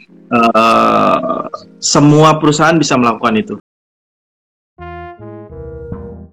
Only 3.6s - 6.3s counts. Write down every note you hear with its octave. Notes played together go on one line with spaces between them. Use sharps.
E2 F4
A2 G#3 E4
D#1 C2 E3 A#4
E2 A#2 G3 G#3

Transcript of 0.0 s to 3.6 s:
uh, semua perusahaan bisa melakukan itu.